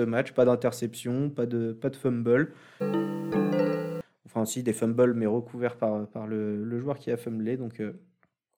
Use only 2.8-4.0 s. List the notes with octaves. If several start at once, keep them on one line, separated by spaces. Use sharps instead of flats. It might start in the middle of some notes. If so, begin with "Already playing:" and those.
Already playing: D3 G3 D4 A4 B4
E4
E3 G3 D4 A4
C5
B4
A4
B4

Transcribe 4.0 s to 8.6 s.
Enfin, aussi des fumbles, mais recouverts par, par le, joueur qui a fumblé. Donc, euh,